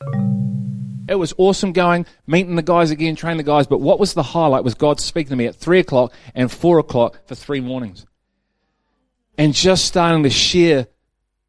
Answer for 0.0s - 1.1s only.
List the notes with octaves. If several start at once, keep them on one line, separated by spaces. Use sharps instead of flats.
C#3
A#2
G3
C3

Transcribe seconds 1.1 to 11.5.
It was awesome going, meeting the guys again, training the guys. But what was the highlight was God speaking to me at three o'clock and four o'clock for three mornings. And just starting to share